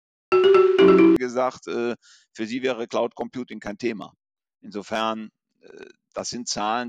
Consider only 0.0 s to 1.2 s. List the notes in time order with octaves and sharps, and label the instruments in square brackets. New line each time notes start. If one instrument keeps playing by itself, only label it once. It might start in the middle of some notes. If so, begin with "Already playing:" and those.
[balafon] F#4
G4
F#4
F#3 C#4 E4 G4
F#4
E4